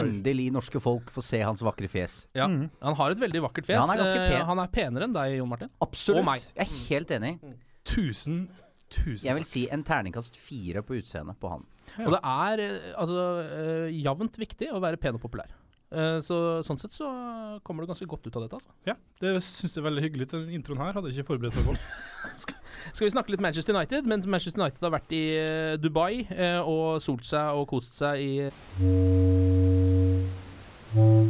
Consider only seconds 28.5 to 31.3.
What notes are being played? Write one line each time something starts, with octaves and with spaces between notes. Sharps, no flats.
F#2
A2